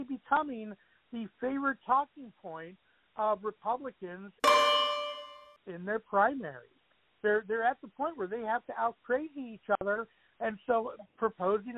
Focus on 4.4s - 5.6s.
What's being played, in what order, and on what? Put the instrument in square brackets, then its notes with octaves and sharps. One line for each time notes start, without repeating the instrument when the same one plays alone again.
[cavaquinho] D5 C6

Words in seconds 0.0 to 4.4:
becoming the favorite talking point of Republicans